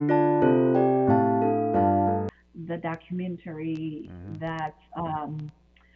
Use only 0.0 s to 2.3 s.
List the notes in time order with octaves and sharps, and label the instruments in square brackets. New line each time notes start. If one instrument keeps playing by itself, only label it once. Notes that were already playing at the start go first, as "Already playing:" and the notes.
Already playing: [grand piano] D3
[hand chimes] F4 D5 A5
[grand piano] C3 [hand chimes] F4 A4 C5
[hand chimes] G4 D5 G5
[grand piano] A2 [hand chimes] C4 G4 F5 A5
[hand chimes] D4 A4 F5
[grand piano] G2 [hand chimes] F4 D5 F5 A5
[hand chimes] A3 D4 A4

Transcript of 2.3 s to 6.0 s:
the documentary mm-hmm. that um,